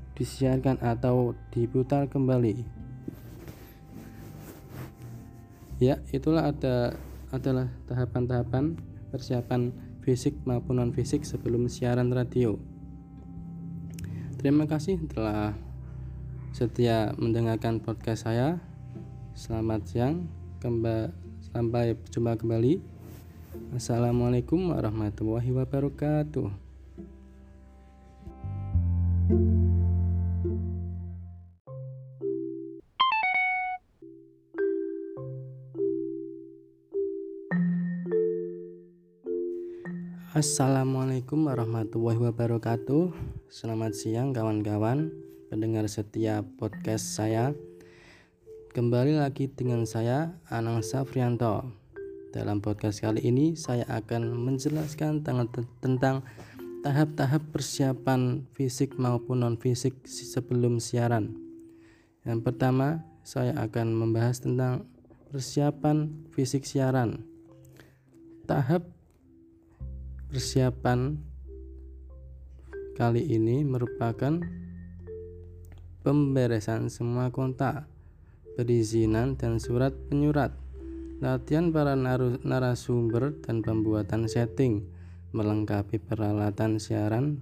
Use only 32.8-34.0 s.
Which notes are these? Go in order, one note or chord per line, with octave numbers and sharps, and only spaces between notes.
C6
A5
F#5
F#5